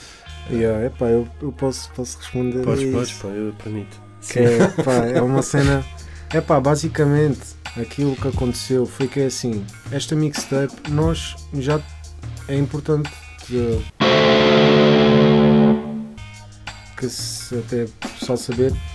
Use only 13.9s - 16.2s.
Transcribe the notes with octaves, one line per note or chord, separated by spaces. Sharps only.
A3 F#4 A4 C5 E5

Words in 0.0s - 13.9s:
Yeah, epá, eu, eu posso, posso responder. Podes, a isso. podes, pá, eu permito. Que é, pá, é uma cena. É pá, basicamente aquilo que aconteceu foi que é assim: esta mixtape, nós já. É importante